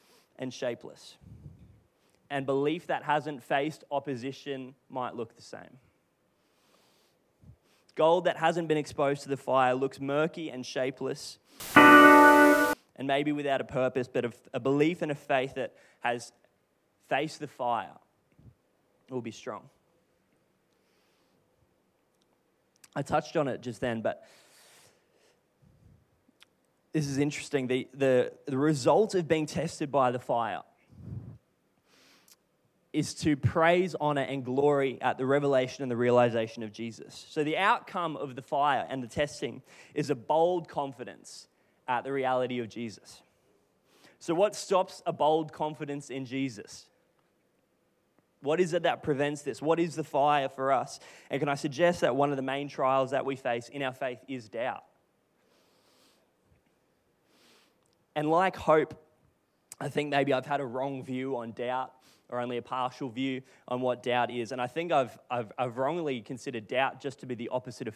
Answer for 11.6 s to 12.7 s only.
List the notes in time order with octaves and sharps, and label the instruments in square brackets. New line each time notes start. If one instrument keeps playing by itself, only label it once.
[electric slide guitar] D4 F#4 A4 B4 D#5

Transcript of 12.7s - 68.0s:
and maybe without a purpose, but a, belief and a faith that has faced the fire will be strong. I touched on it just then, but this is interesting. The, the, the result of being tested by the fire is to praise, honor, and glory at the revelation and the realization of Jesus. So, the outcome of the fire and the testing is a bold confidence at the reality of Jesus. So, what stops a bold confidence in Jesus? What is it that prevents this? What is the fire for us? And can I suggest that one of the main trials that we face in our faith is doubt? And like hope, I think maybe I've had a wrong view on doubt or only a partial view on what doubt is. And I think I've, I've, I've wrongly considered doubt just to be the opposite of